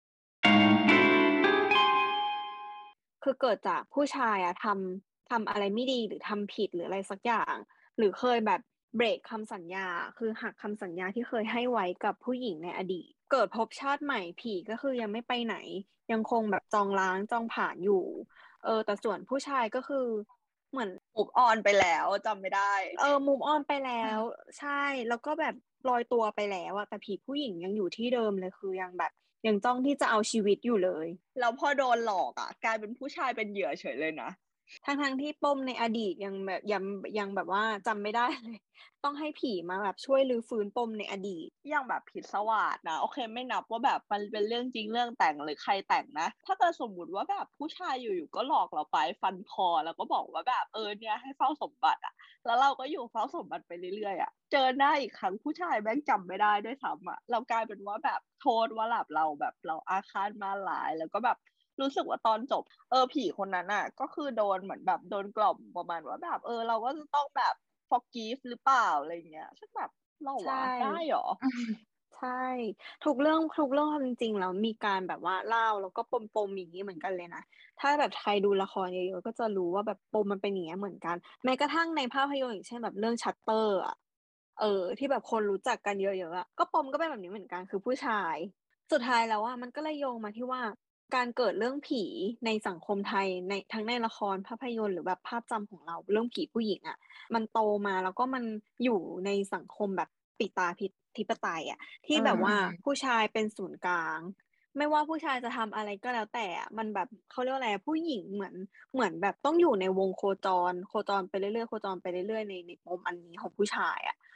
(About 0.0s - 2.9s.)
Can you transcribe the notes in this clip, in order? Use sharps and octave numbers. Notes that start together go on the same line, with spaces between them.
A2 G#3 D#4 C#5 F5
D4 E4 F#4 G4 A4 C5
G4 G#4
G#5 C6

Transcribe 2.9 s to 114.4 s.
คือเกิดจากผู้ชายอะทำทำอะไรไม่ดีหรือทำผิดหรืออะไรสักอย่างหรือเคยแบบเบรกคำสัญญาคือหักคำสัญญาที่เคยให้ไว้กับผู้หญิงในอดีต เกิดพบชาติใหม่ผีก็คือยังไม่ไปไหนยังคงแบบจองล้างจองผ่านอยู่เออ แต่ส่วนผู้ชายก็คือเหมือนมูฟออนไปแล้วจำไม่ได้ เออมูฟออนไปแล้วใช่ แล้วก็แบบลอยตัวไปแล้วอะแต่ผีผู้หญิงยังอยู่ที่เดิมเลยคือยังแบบยังจ้องที่จะเอาชีวิตอยู่เลยแล้วพอโดนหลอกอะกลายเป็นผู้ชายเป็นเหยื่อเฉยเลยนะทั้งทั้งที่ปมในอดีตยังแบบยังยังแบบว่าจำไม่ได้เลยต้องให้ผีมาแบบช่วยรื้อฟื้นปมในอดีตอย่างแบบผิดสวัสดนะโอเคไม่นับว่าแบบมันเป็นเรื่องจริงเรื่องแต่งหรือใครแต่งนะ ถ้าเกิดสมมติว่าแบบผู้ชายอยู่ๆก็หลอกเราไปฟันคอแล้วก็บอกว่าแบบเออเนี่ยให้เฝ้าสมบัติอะแล้วเราก็อยู่เฝ้าสมบัติไปเรื่อยๆอะเจอหน้าอีกครั้งผู้ชายแม่งจำไม่ได้ด้วยซ้ำอะเรากลายเป็นว่าแบบโทษว่าหลับเราแบบเราอาฆาตมาหลาย แล้วก็แบบรู้สึกว่าตอนจบ เออผีคนนั้นอะ ก็คือโดนเหมือนแบบโดนกล่อมประมาณว่าแบบ เออ เราก็จะต้องแบบ forgive หรือเปล่าอะไรเงี้ยซึ่งแบบ เราว่าได้หรอใช่ทุกเรื่องทุกเรื่องความจริงแล้วมีการแบบว่าเล่าแล้วก็ปมปมอย่างนี้เหมือนกันเลยนะถ้าแบบใครดูละครเยอะๆก็จะรู้ว่าแบบปมมันเป็นอย่างนี้เหมือนกัน แม้กระทั่งในภาพยนตร์อย่างเช่นแบบเรื่องชัตเตอร์อะเออที่แบบคนรู้จักกันเยอะๆอะก็ปมก็เป็นแบบนี้เหมือนกันคือผู้ชายสุดท้ายแล้วว่ามันก็เลยโยงมาที่ว่าการเกิดเรื่องผีในสังคมไทยในทั้งในละครภาพยนตร์หรือแบบภาพจำของเราเรื่องผีผู้หญิงอะ่ะมันโตมาแล้วก็มันอยู่ในสังคมแบบปิตาพิธิปไตยอะ่ะ ที่แบบว่าผู้ชายเป็นศูนย์กลางไม่ว่าผู้ชายจะทำอะไรก็แล้วแต่มันแบบเขาเรียกว่าอะไรผู้หญิงเหมือนเหมือนแบบต้องอยู่ในวงโคจร โคจรไปเรื่อยๆโคจรไปเรื่อยๆในในมุมอันนี้ของผู้ชายอะ่ะ